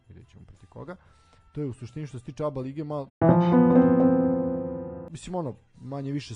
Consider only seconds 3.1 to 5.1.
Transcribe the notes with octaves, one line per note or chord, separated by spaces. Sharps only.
E3
F3
B3
B3
C4
C4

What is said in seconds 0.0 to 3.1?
vidjet ćemo protiv koga to je u suštini što se tiče ABA lige mal,